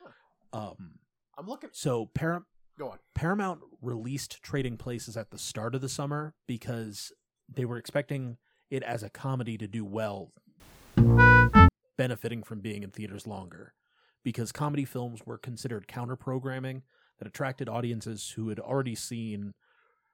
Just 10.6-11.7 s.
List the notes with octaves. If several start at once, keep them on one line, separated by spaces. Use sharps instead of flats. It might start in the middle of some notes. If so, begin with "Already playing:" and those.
A#1
B4
F2 G#3 A4